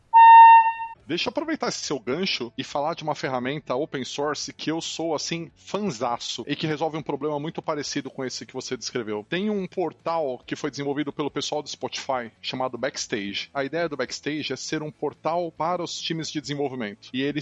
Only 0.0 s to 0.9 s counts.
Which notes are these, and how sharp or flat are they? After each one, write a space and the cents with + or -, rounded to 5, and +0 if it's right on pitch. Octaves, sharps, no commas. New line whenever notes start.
A#5 -35